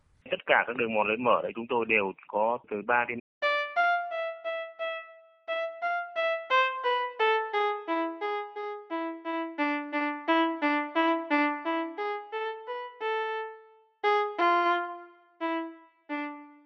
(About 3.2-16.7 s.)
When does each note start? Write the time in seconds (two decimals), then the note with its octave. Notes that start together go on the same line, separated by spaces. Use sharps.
3.42 D5
3.77 F5
4.11 E5
4.45 E5
4.80 E5
5.48 E5
5.82 F5
6.16 E5
6.50 C5
6.84 B4
7.20 A4
7.54 G#4
7.88 E4
8.22 G#4
8.56 G#4
8.91 E4
9.25 E4
9.59 D4
9.93 D4
10.28 E4
10.62 D4
10.95 E4
11.30 D4
11.65 E4
11.98 G#4
12.33 A4
12.67 B4
13.01 A4
14.04 G#4
14.38 F4
15.41 E4
16.10 D4